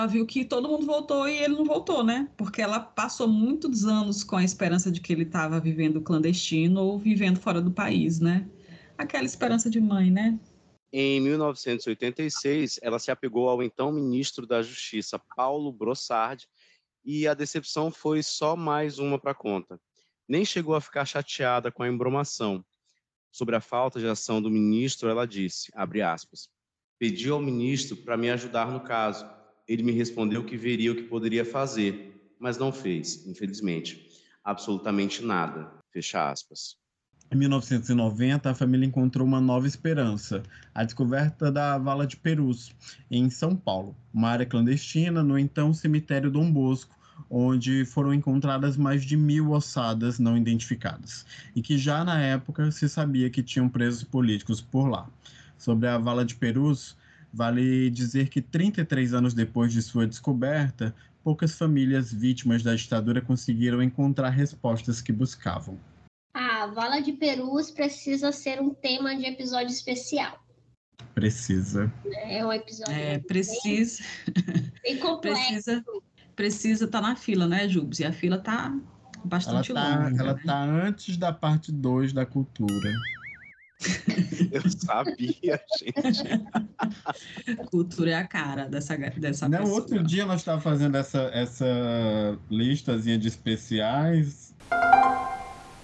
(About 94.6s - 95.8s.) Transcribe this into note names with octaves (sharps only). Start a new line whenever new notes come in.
F5
F5
G5
C6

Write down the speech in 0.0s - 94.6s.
ela viu que todo mundo voltou e ele não voltou, né? Porque ela passou muitos anos com a esperança de que ele estava vivendo clandestino ou vivendo fora do país, né? Aquela esperança de mãe, né? Em 1986, ela se apegou ao então ministro da Justiça, Paulo Brossard, e a decepção foi só mais uma para conta. Nem chegou a ficar chateada com a embromação. Sobre a falta de ação do ministro, ela disse, abre aspas, pedi ao ministro para me ajudar no caso. Ele me respondeu que veria o que poderia fazer, mas não fez, infelizmente. Absolutamente nada. Fecha aspas. Em 1990, a família encontrou uma nova esperança, a descoberta da Vala de Perus, em São Paulo, uma área clandestina no então cemitério Dom Bosco, onde foram encontradas mais de mil ossadas não identificadas, e que já na época se sabia que tinham presos políticos por lá. Sobre a Vala de Perus, vale dizer que 33 anos depois de sua descoberta, poucas famílias vítimas da ditadura conseguiram encontrar respostas que buscavam. A Vala de Perus precisa ser um tema de episódio especial. Precisa. É um episódio. É, precisa. Bem, bem complexo. Precisa precisa estar tá na fila, né, Jubes? E a fila tá bastante ela tá, longa. Ela né? tá antes da parte 2 da cultura. Eu sabia, gente. Cultura é a cara dessa, dessa Não, pessoa. outro dia nós estávamos fazendo essa, essa listazinha de especiais.